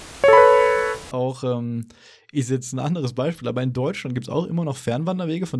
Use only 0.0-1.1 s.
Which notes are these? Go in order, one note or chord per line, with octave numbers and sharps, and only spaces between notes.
A4 B4 C#5 B5